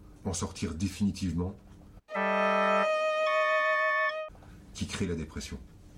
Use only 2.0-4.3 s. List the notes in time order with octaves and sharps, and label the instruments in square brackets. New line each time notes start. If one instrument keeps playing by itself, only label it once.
[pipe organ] G3 A4 E5 [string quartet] D#5
[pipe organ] C#6 A6